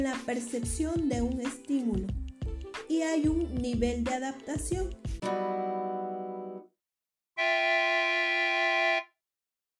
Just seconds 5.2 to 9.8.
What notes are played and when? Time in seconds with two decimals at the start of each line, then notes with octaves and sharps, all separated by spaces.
5.22 F#3 G3 B3 D#4 E4 F#4
7.37 F4 E5 G5